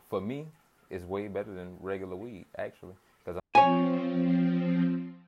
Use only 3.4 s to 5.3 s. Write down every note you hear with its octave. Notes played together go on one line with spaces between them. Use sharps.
F3 C4 C#5 G#5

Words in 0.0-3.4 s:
for me. It's way better than regular weed actually, because I